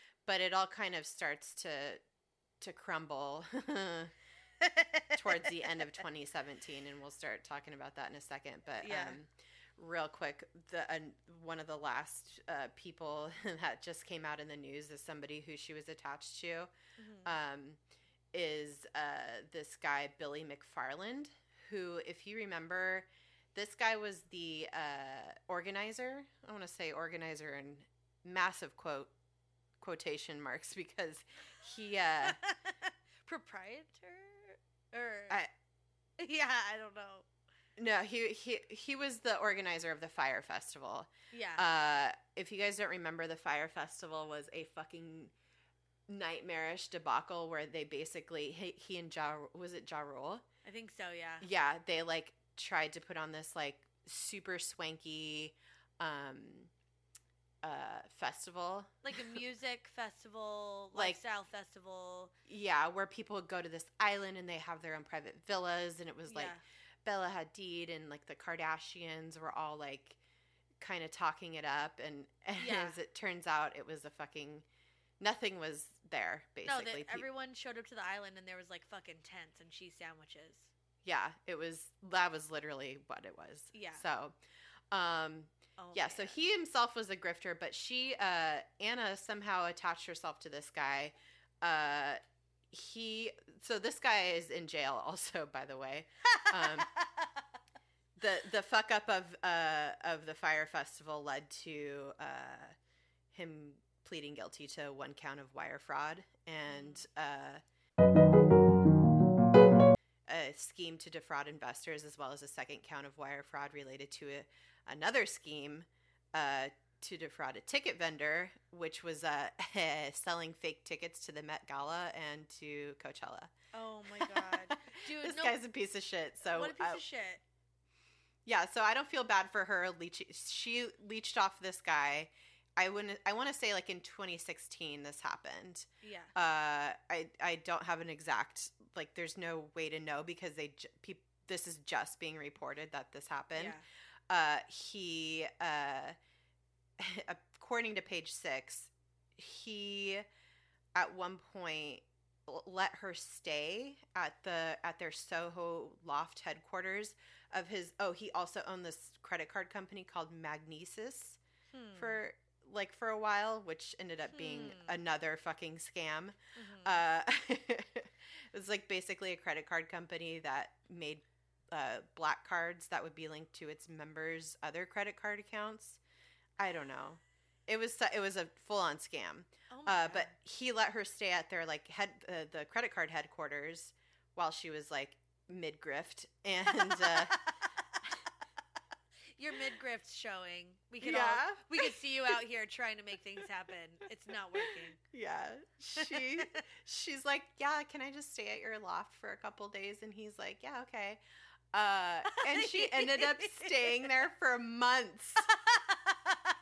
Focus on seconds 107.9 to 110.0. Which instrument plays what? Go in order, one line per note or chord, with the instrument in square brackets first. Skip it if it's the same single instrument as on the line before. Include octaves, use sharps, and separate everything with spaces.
[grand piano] F#2 B4 D#5
D#3 B4 D#5
F#3 G#4 B4
F#2 F#4 A#4
F#2
D#3
A#2
F#3
A#2
F#3 G#4 B4
A#2
C#5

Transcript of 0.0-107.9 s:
but it all kind of starts to to crumble towards the end of 2017 and we'll start talking about that in a second but Yeah. um real quick the uh, one of the last uh, people that just came out in the news is somebody who she was attached to Mhm. um is uh this guy Billy McFarland who if you remember this guy was the uh organizer I want to say organizer in massive quote quotation marks because he uh proprietor or I, yeah, I don't know. No, he he he was the organizer of the Fyre Festival. Yeah, Uh, if you guys don't remember, the Fyre Festival was a fucking nightmarish debacle where they basically he, he and Ja was it Ja Rule? I think so. Yeah, Yeah, they like tried to put on this like super swanky um uh festival. like a music festival, Like- lifestyle festival. Yeah, where people would go to this island and they have their own private villas and it was like Yeah. Bella Hadid and like the Kardashians were all like kind of talking it up and, and Yeah. as it turns out it was a fucking nothing was there No, basically. that Pe- everyone showed up to the island and there was like fucking tents and cheese sandwiches. yeah, it was that was literally what it was. Yeah. So, um, Oh, yeah. So he himself was a grifter, but she, uh, Anna, somehow attached herself to this guy. Uh, he. So this guy is in jail, also. By the way. Um, the the fuck up of uh of the Fyre Festival led to uh him pleading guilty to one count of wire fraud and uh